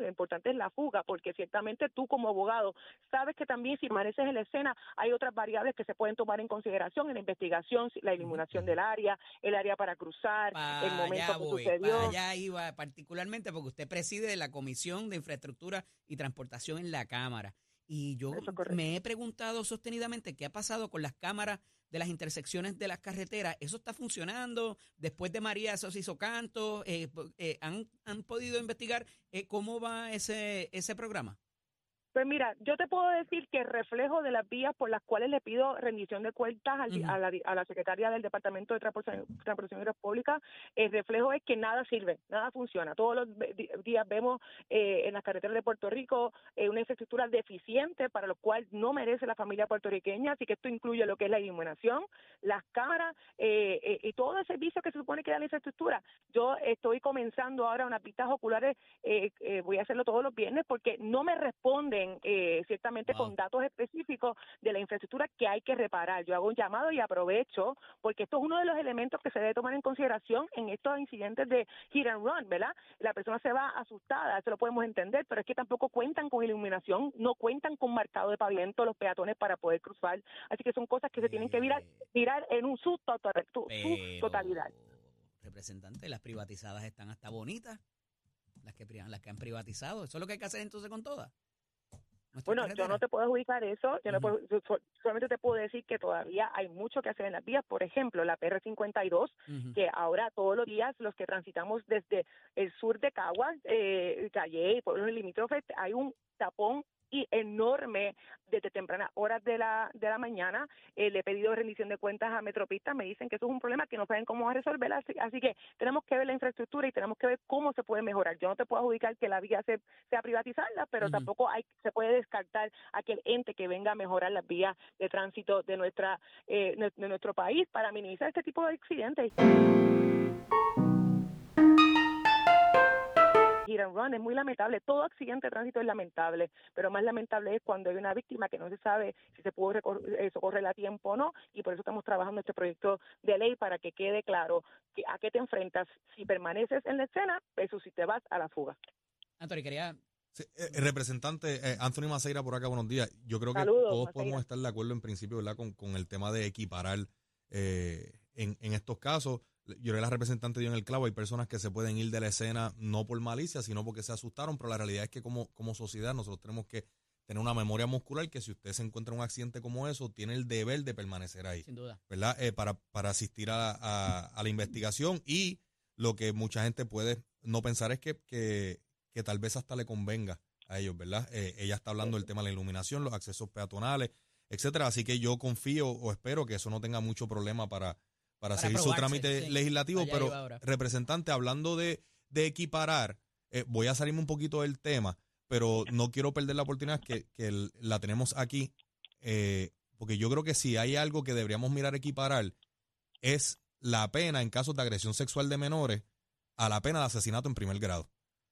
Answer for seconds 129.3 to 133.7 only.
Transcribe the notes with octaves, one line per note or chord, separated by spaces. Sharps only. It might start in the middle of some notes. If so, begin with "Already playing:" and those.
A#2 F3 G3 A3 A#3 C4
A4 A#5 C#6
B2 D#3 F#3 B3
D#4
D#6
A#5
A5
F5
C5
E5
A4